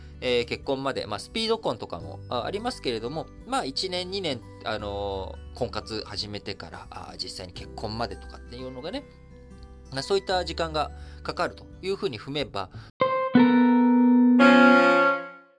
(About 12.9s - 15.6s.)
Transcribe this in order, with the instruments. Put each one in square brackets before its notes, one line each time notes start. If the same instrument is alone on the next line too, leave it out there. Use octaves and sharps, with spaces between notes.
[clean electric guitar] C5
B3 A4 A#4
[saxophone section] F3 C#4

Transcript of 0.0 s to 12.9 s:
えー、結婚まで、まあ、スピード婚とかもありますけれども、まあ、1年、2年、あのー、婚活始めてから、あ実際に結婚までとかっていうのがね、そういった時間がかかるというふうに踏めば、